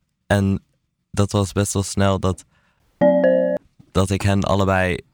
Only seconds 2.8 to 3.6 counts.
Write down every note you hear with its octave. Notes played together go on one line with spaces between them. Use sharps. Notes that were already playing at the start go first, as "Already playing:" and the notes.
F#3 C4 D5
C5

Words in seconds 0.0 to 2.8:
En dat was best wel snel dat,